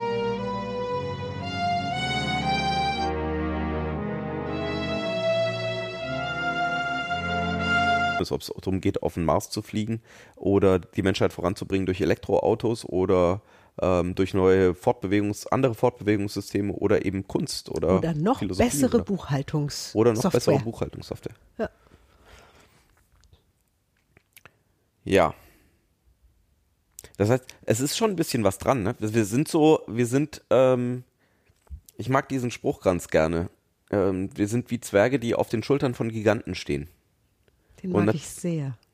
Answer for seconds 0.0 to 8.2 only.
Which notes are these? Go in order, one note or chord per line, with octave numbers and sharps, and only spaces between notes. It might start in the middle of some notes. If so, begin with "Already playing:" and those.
Already playing: B1 A#2 G3 A#4
B4
G#1 F#2 C#3
F5
D2 C3 F3 G#3 F#5
G5
D#2 D#3 F#3 A#3
E2 C3 D#3 G#3
E5
A#1 A#2 F#3
D2 C3 E3 F5
F2 C#3 F3 A3
F5